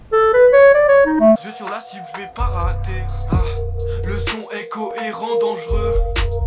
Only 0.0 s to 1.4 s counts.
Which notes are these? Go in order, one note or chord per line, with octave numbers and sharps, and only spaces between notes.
A4
B4
C#5
D5
C#5
D#4
A3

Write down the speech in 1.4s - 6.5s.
Yeux sur la cible, je vais pas rater. Ah, le son est cohérent, dangereux.